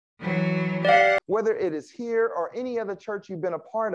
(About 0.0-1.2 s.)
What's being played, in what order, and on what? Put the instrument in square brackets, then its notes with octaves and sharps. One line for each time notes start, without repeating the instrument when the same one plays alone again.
[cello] E3 F#3
[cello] G4 F#5 [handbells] D5 F5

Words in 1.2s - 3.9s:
whether it is here or any other church you've been a part